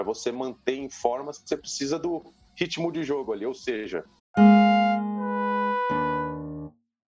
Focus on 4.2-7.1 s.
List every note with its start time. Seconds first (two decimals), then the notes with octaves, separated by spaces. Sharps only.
4.37 G#3 A#3 F5
5.18 B4
5.90 D#2 D4